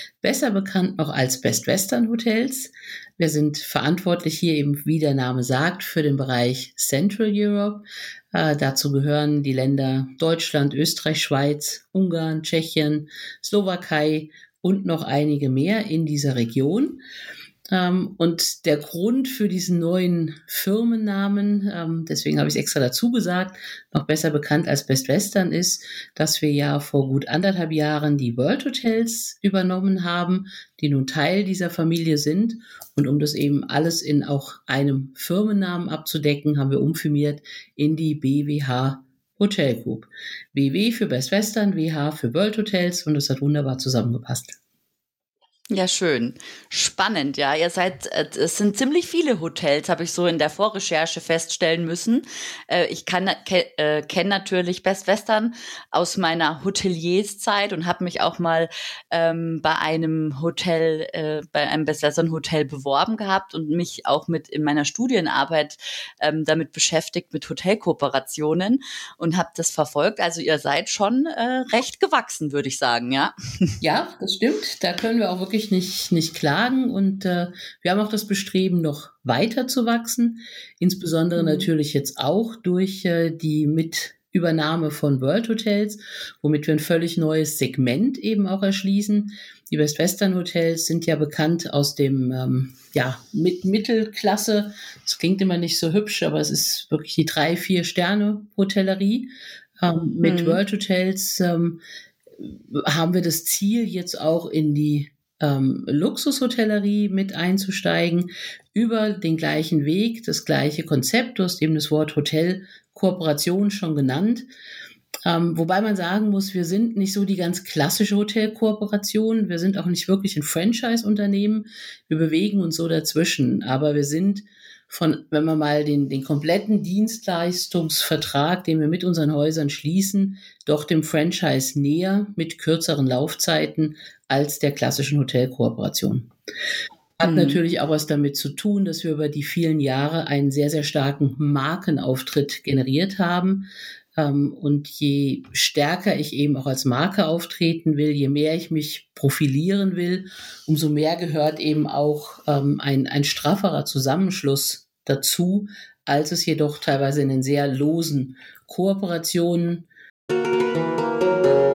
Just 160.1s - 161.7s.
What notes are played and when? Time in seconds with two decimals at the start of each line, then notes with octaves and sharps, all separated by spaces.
160.29 A#3 F#4
160.45 A#4
160.53 A#3
160.60 B4
160.75 E3
160.98 A#3
161.21 F#3 A#4
161.44 C#3 G#4